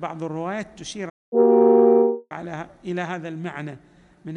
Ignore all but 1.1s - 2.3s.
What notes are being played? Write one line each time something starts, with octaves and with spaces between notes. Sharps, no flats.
A#3 F#4 G4 A#4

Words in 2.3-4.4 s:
على إلى هذا المعنى من